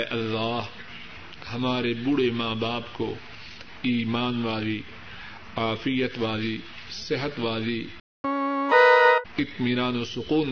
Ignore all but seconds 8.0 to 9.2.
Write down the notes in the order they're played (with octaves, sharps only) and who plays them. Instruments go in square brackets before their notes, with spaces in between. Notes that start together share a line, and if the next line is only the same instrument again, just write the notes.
[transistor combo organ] C#4
[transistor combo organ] A#4 D#5 A#5 [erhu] B4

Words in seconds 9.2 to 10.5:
اطمینان و سکون